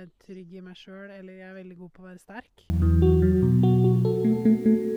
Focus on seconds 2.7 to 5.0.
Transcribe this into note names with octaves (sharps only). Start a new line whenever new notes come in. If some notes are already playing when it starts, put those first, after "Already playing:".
Already playing: E2 E3 F#3
E3
F#4
F#3
B2
F#4
F#4
A4
A3
A3
A3